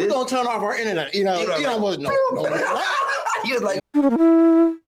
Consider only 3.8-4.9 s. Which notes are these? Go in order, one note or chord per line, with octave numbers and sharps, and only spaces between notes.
D4
C#4
A#3
E4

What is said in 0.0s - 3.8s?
we're going to turn off our internet. You know, Elon, Elon was, no, no, no, no. He was like,